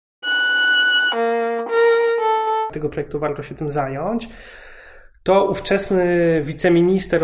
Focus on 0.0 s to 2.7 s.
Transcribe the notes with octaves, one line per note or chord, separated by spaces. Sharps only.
F#6
A#3
A#4
A4